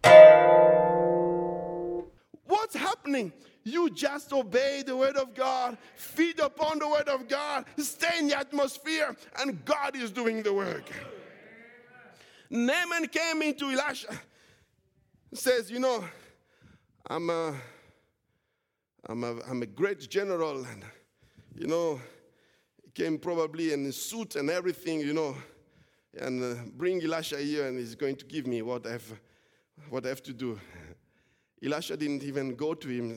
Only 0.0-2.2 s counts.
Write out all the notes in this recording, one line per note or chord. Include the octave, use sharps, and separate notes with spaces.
D#3 F3 B4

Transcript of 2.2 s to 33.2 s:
What's happening? You just obey the word of God, feed upon the word of God, stay in the atmosphere, and God is doing the work. Naaman came into Elisha, says, You know, I'm a, I'm a, I'm a great general, and, you know, he came probably in a suit and everything, you know, and uh, bring Elisha here, and he's going to give me what I have, what I have to do. Elisha didn't even go to him.